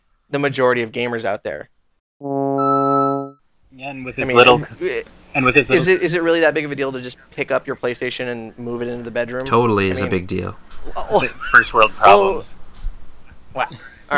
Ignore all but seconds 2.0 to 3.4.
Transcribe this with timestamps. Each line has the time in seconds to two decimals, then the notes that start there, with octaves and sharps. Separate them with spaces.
2.23 C#3
2.58 E6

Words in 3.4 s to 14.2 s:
Yeah and with I mean, little i- and with his little is it is it really that big of a deal to just pick up your PlayStation and move it into the bedroom? Totally I is mean- a big deal. Oh, first world problems wow. All